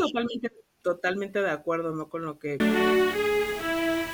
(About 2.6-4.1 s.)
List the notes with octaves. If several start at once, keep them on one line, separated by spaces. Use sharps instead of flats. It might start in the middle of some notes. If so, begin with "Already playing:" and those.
Already playing: F#3 A3 D4
F#4
G#4
E4